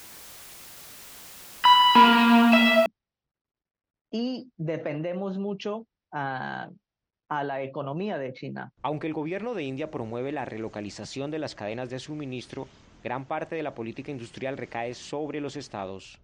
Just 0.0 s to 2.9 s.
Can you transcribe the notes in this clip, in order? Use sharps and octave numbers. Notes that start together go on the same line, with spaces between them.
B5
A#3
E5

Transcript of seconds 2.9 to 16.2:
y dependemos mucho a la economía de China. Aunque el gobierno de India promueve la relocalización de las cadenas de suministro, gran parte de la política industrial recae sobre los estados.